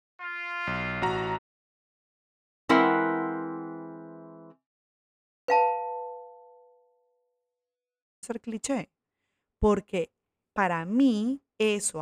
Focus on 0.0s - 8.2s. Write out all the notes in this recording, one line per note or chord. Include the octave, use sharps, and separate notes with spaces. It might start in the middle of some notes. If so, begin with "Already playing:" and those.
F4
B1
A1 F#4 A#5
E3 G#3 C4 E4 A#4 F#5
B4 F5 A5